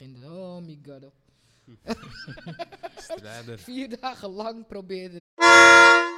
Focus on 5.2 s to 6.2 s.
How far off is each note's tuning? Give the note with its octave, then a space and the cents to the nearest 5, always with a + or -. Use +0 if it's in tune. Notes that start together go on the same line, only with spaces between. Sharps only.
F4 -40 A#4 +0 C#5 +0